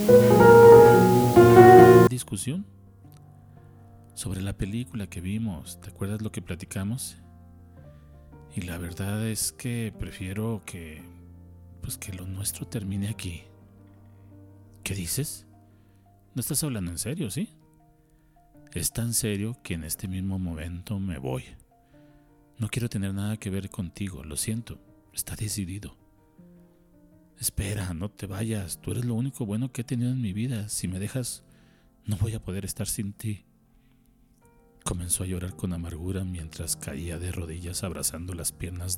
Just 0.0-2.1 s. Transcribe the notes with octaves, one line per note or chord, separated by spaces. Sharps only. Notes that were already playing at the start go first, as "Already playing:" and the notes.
Already playing: G#3
A#2 B4
F#3 G#4
A#4
A#2
A#4
B2 G#4
F#3
B2
A#2 F4
A#2 F#4
F3 F4